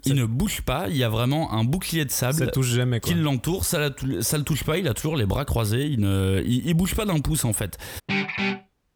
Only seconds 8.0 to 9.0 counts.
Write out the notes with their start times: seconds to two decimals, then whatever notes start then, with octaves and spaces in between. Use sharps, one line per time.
8.10 D3 G3
8.39 B2 G3